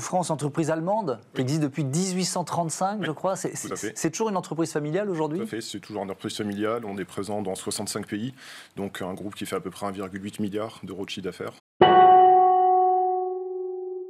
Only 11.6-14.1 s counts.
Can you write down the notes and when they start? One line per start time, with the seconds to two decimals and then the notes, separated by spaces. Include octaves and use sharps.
11.81 F#4 G4 F#5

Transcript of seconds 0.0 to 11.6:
France, entreprise allemande qui existe depuis 1835, je crois. C'est toujours une entreprise familiale aujourd'hui Tout à fait, c'est toujours une entreprise familiale. On est présent dans 65 pays, donc un groupe qui fait à peu près 1,8 milliard d'euros de chiffre d'affaires.